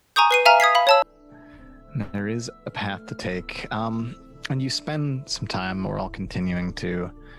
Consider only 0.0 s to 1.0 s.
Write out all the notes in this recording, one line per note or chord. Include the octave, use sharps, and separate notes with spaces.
G#5 A#5 C#6 D#6 G6
B4 C7 D#7
E5 F5 G#5 A#5 F6
D#6 G#6 B6 C7
F5 B5
C#5 A5 E6